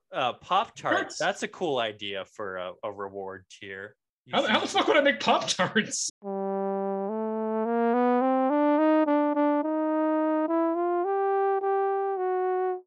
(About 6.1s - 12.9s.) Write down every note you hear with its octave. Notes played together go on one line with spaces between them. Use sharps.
G3
A3
A#3
B3
C4
D4
D#4
D4
D4
D#4
E4
F4
G4
G4
F#4